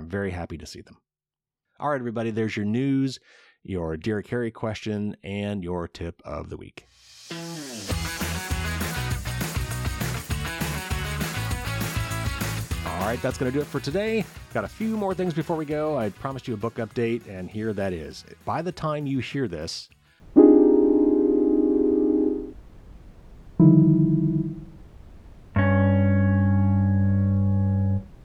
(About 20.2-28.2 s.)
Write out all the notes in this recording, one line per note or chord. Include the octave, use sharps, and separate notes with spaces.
C4 D4 D#4 F4 G4 G#4
D3 D#3 F3 G3 D#4 E4
G2 C#4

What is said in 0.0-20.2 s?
I'm very happy to see them. All right, everybody, there's your news, your Dear Carey question, and your tip of the week. All right, that's going to do it for today. Got a few more things before we go. I promised you a book update, and here that is. By the time you hear this,